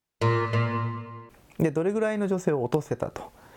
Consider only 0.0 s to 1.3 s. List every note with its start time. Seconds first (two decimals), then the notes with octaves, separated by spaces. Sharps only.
0.21 A#2
0.53 A#2